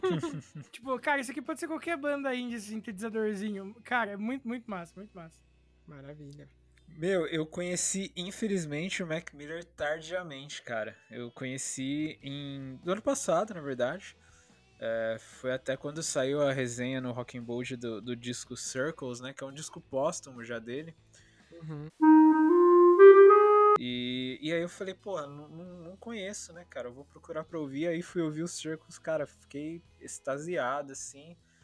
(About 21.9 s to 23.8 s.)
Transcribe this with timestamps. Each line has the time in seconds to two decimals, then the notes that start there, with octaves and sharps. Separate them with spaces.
22.02 D#4
22.33 D#4
22.49 F4
22.97 G4
23.13 G4
23.29 G#4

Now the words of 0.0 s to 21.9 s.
tipo, cara, isso aqui pode ser qualquer banda indie, sintetizadorzinho. Cara, é muito, muito massa, muito massa. Maravilha. Meu, eu conheci, infelizmente, o Mac Miller tardiamente, cara. Eu conheci em... do ano passado, na verdade. É, foi até quando saiu a resenha no Rock and Bold do, do disco Circles, né? Que é um disco póstumo já dele. Uhum.